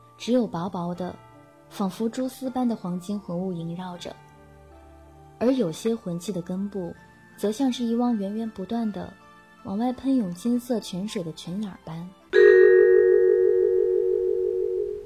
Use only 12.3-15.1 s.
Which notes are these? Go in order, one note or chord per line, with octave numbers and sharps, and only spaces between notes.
F#4 G#4 A#4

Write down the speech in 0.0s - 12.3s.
只有薄薄的，仿佛蛛丝般的黄金魂物萦绕着，而有些魂器的根部，则像是一汪源源不断的。往外喷涌金色泉水的泉眼般，